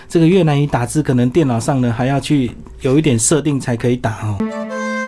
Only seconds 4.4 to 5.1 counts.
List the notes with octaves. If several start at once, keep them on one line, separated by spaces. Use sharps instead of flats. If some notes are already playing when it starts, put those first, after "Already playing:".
Already playing: A3
D5
C5